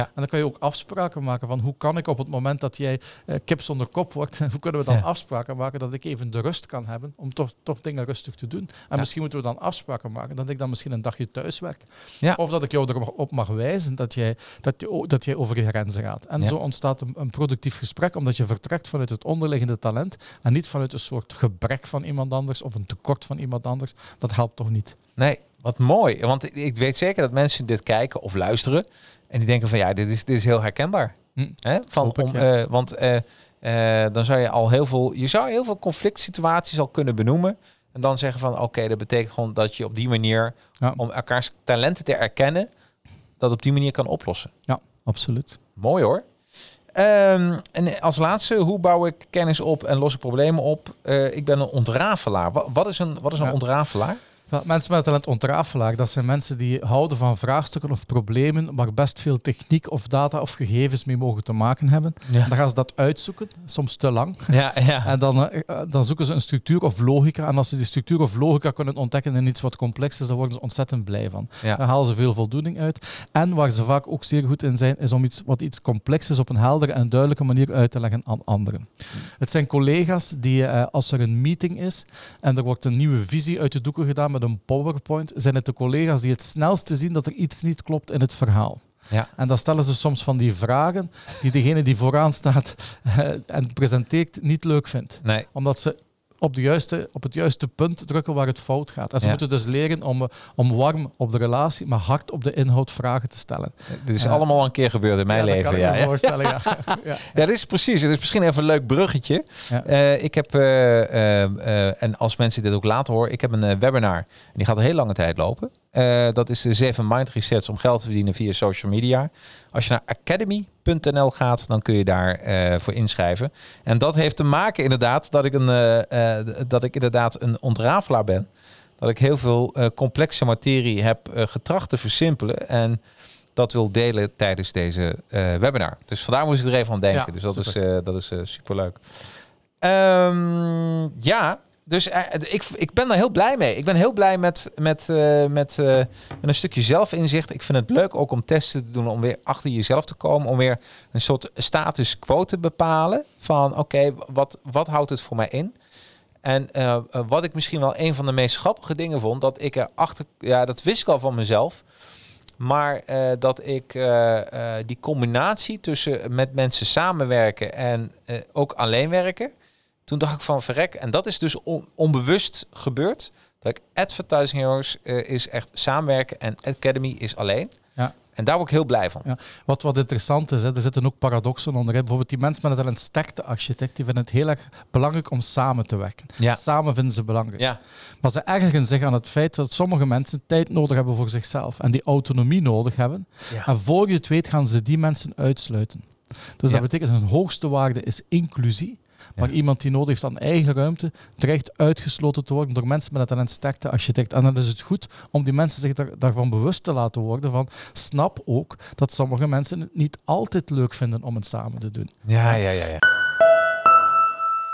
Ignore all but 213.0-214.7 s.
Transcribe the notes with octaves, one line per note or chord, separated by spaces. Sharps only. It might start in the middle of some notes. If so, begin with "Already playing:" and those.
F#6
E5
E6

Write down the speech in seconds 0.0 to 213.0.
En dan kan je ook afspraken maken van hoe kan ik op het moment dat jij uh, kip zonder kop wordt, hoe kunnen we dan afspraken maken dat ik even de rust kan hebben om toch, toch dingen rustig te doen. En misschien moeten we dan afspraken maken dat ik dan misschien een dagje thuis werk. Ja. Of dat ik jou erop mag wijzen dat jij, dat je, dat jij over je grenzen gaat. En Ja. zo ontstaat een, een productief gesprek, omdat je vertrekt vanuit het onderliggende talent en niet vanuit een soort gebrek van iemand anders of een tekort van iemand anders. Dat helpt toch niet? Nee, wat mooi. Want ik- weet zeker dat mensen dit kijken of luisteren. En die denken van ja, dit is, dit is heel herkenbaar. Hm. Hè? Van, ik, om, ja. eh, want eh, eh, dan zou je al heel veel, je zou heel veel conflict situaties al kunnen benoemen. En dan zeggen van oké, dat betekent gewoon dat je op die manier, Ja. om elkaars talenten te erkennen, dat op die manier kan oplossen. Ja, absoluut. Mooi hoor. Ehm, en als laatste, hoe bouw ik kennis op en los ik problemen op? Eh, ik ben een ontrafelaar. Wat, wat is een, wat is een Ja. ontrafelaar? Mensen met talent ontrafelaar, dat zijn mensen die houden van vraagstukken of problemen waar best veel techniek of data of gegevens mee mogen te maken hebben. Ja. Dan gaan ze dat uitzoeken, soms te lang. Ja, ja. En dan, eh, dan zoeken ze een structuur of logica. En als ze die structuur of logica kunnen ontdekken in iets wat complex is, dan worden ze ontzettend blij van. Ja. Daar halen ze veel voldoening uit. En waar ze vaak ook zeer goed in zijn, is om iets wat iets complex is op een heldere en duidelijke manier uit te leggen aan anderen. Het zijn collega's die, eh, als er een meeting is en er wordt een nieuwe visie uit de doeken gedaan met een PowerPoint, zijn het de collega's die het snelste zien dat er iets niet klopt in het verhaal. Ja. En dan stellen ze soms van die vragen die degene die vooraan staat eh, en presenteert niet leuk vindt Nee. omdat ze op, de juiste, op het juiste punt drukken waar het fout gaat. En ze Ja. moeten dus leren om, eh, om warm op de relatie, maar hard op de inhoud vragen te stellen. Dit is Ja. allemaal een keer gebeurd in mijn Ja, dat leven. Ja, voorstellen, ja. ja. Ja, dit is precies. Het is misschien even een leuk bruggetje. Eh, ik heb, eh, eh, eh, en als mensen dit ook later horen, ik heb een eh, webinar. En die gaat een heel lange tijd lopen. Eh, dat is de 7 Mind Resets om geld te verdienen via social media. Als je naar academy.nl gaat, dan kun je daar eh, voor inschrijven. En dat heeft te maken inderdaad dat ik, een, eh, dat ik inderdaad een ontrafelaar ben. Dat ik heel veel complexe materie heb getracht te versimpelen. En dat wil delen tijdens deze webinar. Dus vandaar moest ik er even aan denken. Ja, dus dat is, super. dat is superleuk. Ehm, ja, dus eh, ik, ik ben daar heel blij mee. Ik ben heel blij met, met, eh, met, eh, met een stukje zelfinzicht. Ik vind het leuk ook om testen te doen, om weer achter jezelf te komen. Om weer een soort status quo te bepalen. Van oké, wat, wat houdt het voor mij in? En wat ik misschien wel een van de meest grappige dingen vond, dat ik erachter, ja, dat wist ik al van mezelf. Maar dat ik die combinatie tussen met mensen samenwerken en ook alleen werken. Toen dacht ik van verrek. En dat is dus onbewust gebeurd. Dat ik Advertising Heroes is echt samenwerken en Academy is alleen. Ja. En daar word ik heel blij van. Ja. Wat, wat interessant is, hè, er zitten ook paradoxen onder. Hè. Bijvoorbeeld die mensen met een sterkte architect, die vinden het heel erg belangrijk om samen te werken. Ja. Samen vinden ze belangrijk. Ja. Maar ze ergeren zich aan het feit dat sommige mensen tijd nodig hebben voor zichzelf en die autonomie nodig hebben. En voor je het weet gaan ze die mensen uitsluiten. Dus dat betekent hun hoogste waarde is inclusie. Maar iemand die nodig heeft aan eigen ruimte, dreigt uitgesloten te worden door mensen met een talent sterkte architect. En dan is het goed om die mensen zich daar, daarvan bewust te laten worden van, snap ook dat sommige mensen het niet altijd leuk vinden om het samen te doen. Ja, ja, ja, ja.